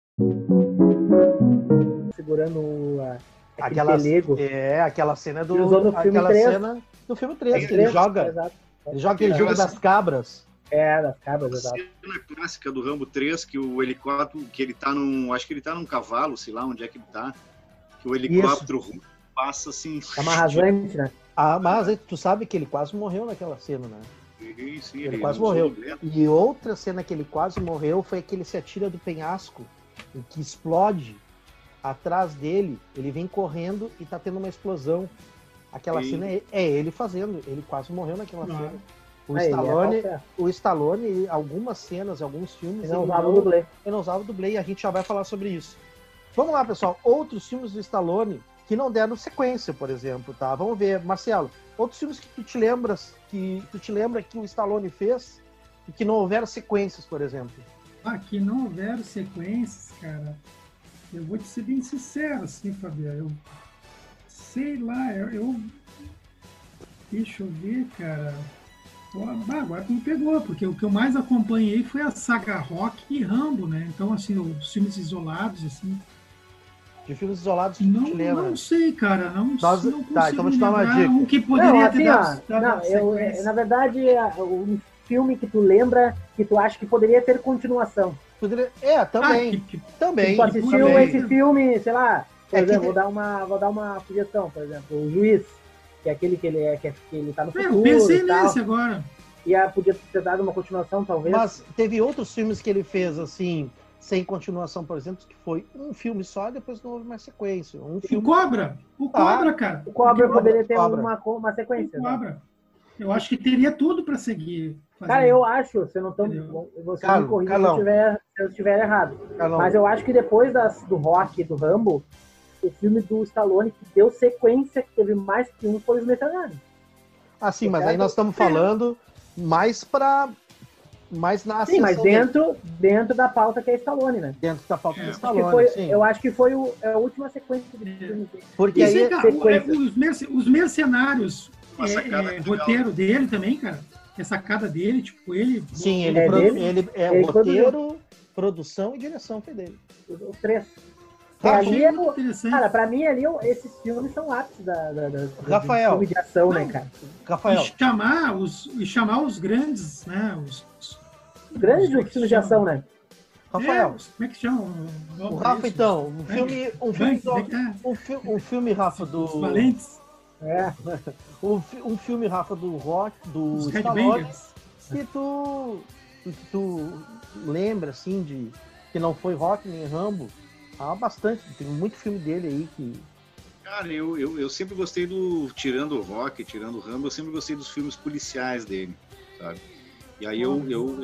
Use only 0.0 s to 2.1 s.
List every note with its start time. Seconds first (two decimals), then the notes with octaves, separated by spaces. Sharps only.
0.18 A#2 G#3 C#4 F#4 A#4
0.49 F#3 C#4 F#4 B4
0.79 F#3 C#4 E4 G#4
1.08 G#3 D#4 F#4 C#5
1.40 B2 G#3 B3
1.70 C#3 G#3 D#4 A#4